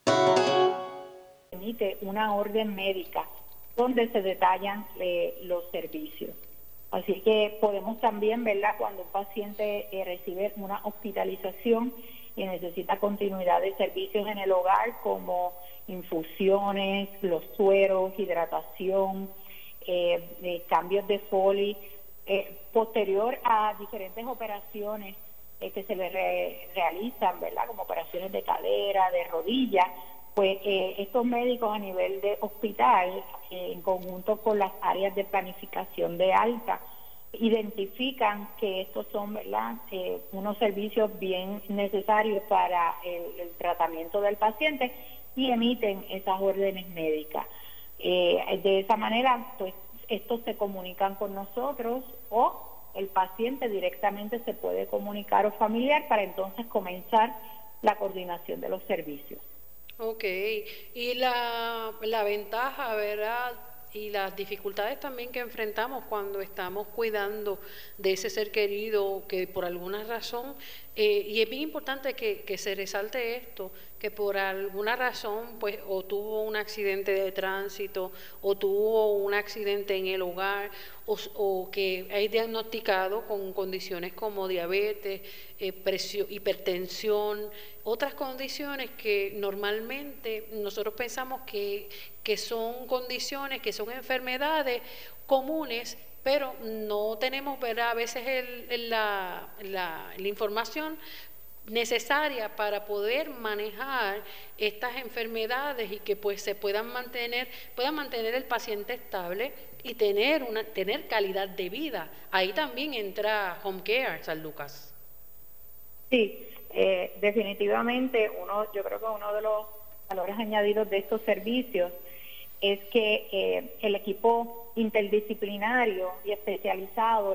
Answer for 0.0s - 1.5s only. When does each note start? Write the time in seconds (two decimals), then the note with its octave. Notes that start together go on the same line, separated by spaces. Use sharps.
0.07 C#3 E4 F#4
0.27 F#3
0.36 F#4 G#4
0.47 C#3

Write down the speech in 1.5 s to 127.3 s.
emite una orden médica donde se detallan eh, los servicios. Así que podemos también, verla Cuando un paciente eh, recibe una hospitalización y necesita continuidad de servicios en el hogar como infusiones, los sueros, hidratación, cambios de foli, posterior a diferentes operaciones eh, que se le realizan, ¿verdad? Como operaciones de cadera, de rodilla, pues eh, estos médicos a nivel de hospital, eh, en conjunto con las áreas de planificación de alta, identifican que estos son ¿verdad? unos servicios bien necesarios para el, el, tratamiento del paciente y emiten esas órdenes médicas. de esa manera, pues estos se comunican con nosotros o el paciente directamente se puede comunicar o familiar para entonces comenzar la coordinación de los servicios. Ok, y la, la ventaja, ¿verdad? y las dificultades también que enfrentamos cuando estamos cuidando de ese ser querido que por alguna razón, eh, y es bien importante que, se resalte esto, que por alguna razón pues o tuvo un accidente de tránsito o tuvo un accidente en el hogar o, que hay diagnosticado con condiciones como diabetes, eh, presión, hipertensión, otras condiciones que normalmente nosotros pensamos que, que son condiciones, que son enfermedades comunes, pero no tenemos ¿verdad? a veces el, la, la, la información necesaria para poder manejar estas enfermedades y que pues se puedan mantener, puedan mantener el paciente estable y tener una tener calidad de vida. Ahí también entra Home Care, San Lucas. Sí, eh, definitivamente uno, yo creo que uno de los valores añadidos de estos servicios es que eh, el equipo interdisciplinario y especializado